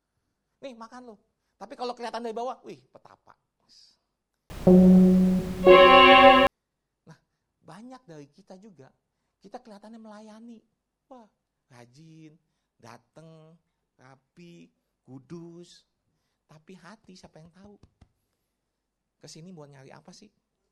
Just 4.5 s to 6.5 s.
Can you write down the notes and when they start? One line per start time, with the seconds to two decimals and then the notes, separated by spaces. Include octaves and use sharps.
4.67 F#3
5.67 C4 F#4 C#5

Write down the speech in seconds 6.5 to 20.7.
Banyak dari kita juga, kita kelihatannya melayani. Wah rajin, dateng, rapi, kudus. Tapi hati siapa yang tahu? Ke sini buat nyari apa sih?